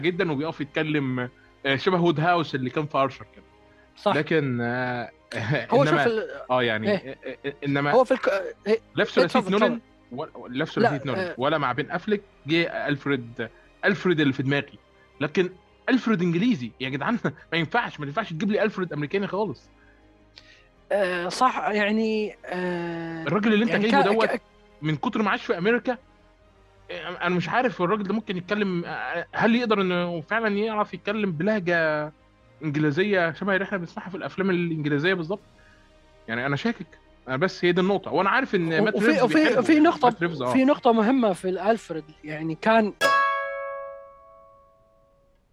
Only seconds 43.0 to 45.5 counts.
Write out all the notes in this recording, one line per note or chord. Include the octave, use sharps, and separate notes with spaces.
C#5 D5 E5 G#5